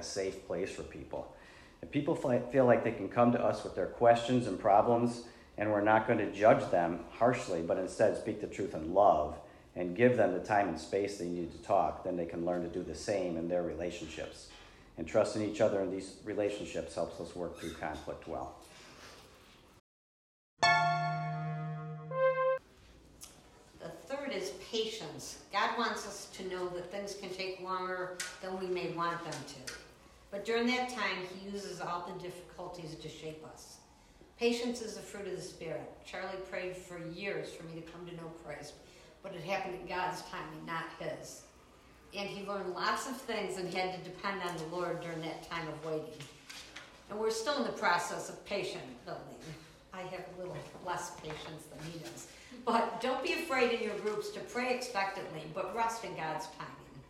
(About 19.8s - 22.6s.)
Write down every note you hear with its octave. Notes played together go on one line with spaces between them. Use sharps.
D#3 F5 A5 C#6
C5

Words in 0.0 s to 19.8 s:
safe place for people. If people feel like they can come to us with their questions and problems, and we're not going to judge them harshly, but instead speak the truth in love and give them the time and space they need to talk, then they can learn to do the same in their relationships. And trusting each other in these relationships helps us work through conflict well.